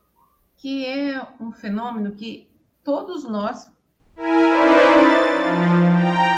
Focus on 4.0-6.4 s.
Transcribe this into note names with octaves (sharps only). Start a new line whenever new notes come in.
E4 A#4 G#5
C#4 D#4 E4 B4 C5 D5
A6
F3
G5 A#5